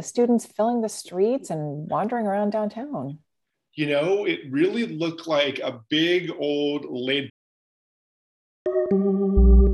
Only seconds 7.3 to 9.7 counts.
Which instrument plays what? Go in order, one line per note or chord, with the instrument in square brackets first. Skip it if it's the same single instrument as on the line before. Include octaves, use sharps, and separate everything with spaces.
[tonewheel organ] F#4 D#5
G3 G4
[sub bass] A#1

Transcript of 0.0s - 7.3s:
students filling the streets and wandering around downtown? You know, it really looked like a big old laid